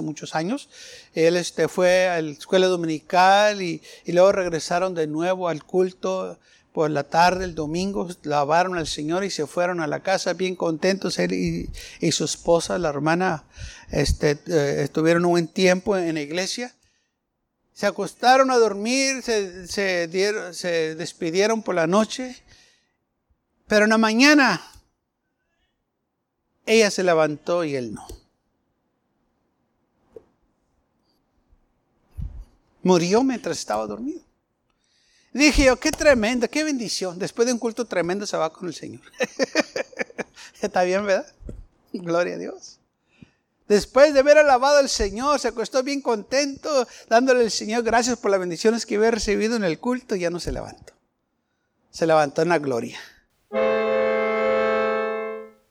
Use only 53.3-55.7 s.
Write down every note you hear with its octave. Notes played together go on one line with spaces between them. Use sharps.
A3 G#4 A4 C5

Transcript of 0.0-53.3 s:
muchos años. Él este, fue a la escuela dominical y, y luego regresaron de nuevo al culto por la tarde, el domingo, lavaron al Señor y se fueron a la casa bien contentos. Él y, su esposa, la hermana, este, eh, estuvieron un buen tiempo en la iglesia. Se acostaron a dormir, se, dieron, se despidieron por la noche. Pero en la mañana, ella se levantó y él no. Murió mientras estaba dormido. Dije yo, qué tremenda, qué bendición. Después de un culto tremendo se va con el Señor. Está bien, ¿verdad? Gloria a Dios. Después de haber alabado al Señor, se acostó bien contento, dándole al Señor gracias por las bendiciones que había recibido en el culto, y ya no se levantó. Se levantó en la gloria.